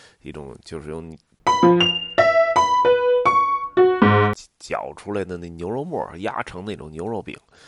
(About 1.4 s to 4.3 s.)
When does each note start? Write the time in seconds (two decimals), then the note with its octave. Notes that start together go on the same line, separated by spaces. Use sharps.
1.47 B5
1.63 F3
1.80 F7
2.18 E5
2.56 B5
2.85 B4
3.26 C#6
3.77 F#4
4.02 G#2